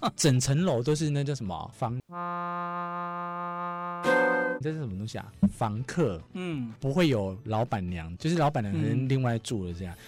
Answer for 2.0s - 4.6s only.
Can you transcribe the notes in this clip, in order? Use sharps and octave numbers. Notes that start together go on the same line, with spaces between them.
F3
F#3 B3 D4 C5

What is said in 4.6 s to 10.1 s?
这是什么东西啊？房客，嗯，不会有老板娘，就是老板娘可能另外住了这样。